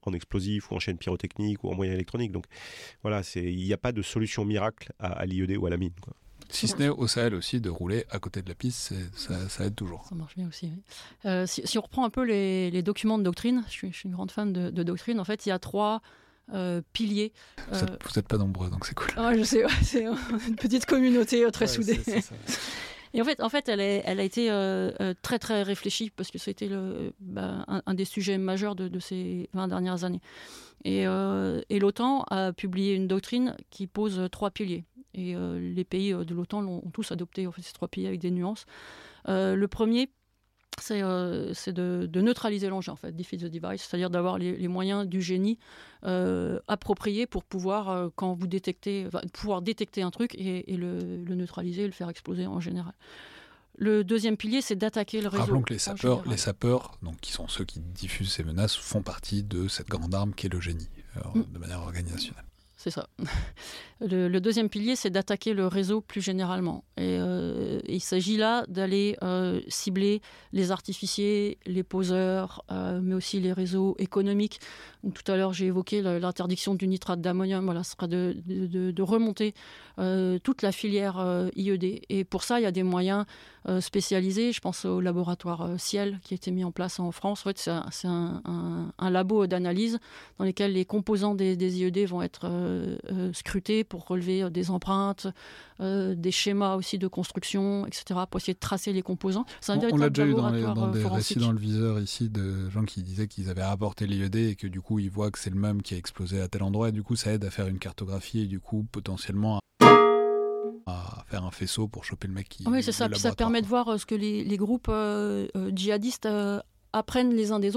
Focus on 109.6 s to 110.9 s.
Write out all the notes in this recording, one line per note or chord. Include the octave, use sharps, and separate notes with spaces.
A#3 G#4 A#5